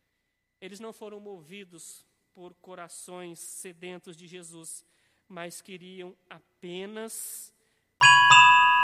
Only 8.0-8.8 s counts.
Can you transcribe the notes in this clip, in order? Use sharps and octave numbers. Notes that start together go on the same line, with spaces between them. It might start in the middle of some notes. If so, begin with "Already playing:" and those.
B5 C#6 G#6 D#7 F7 F#7
B5 D#6 E7 F7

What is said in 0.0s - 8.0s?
Eles não foram movidos por corações sedentos de Jesus, mas queriam apenas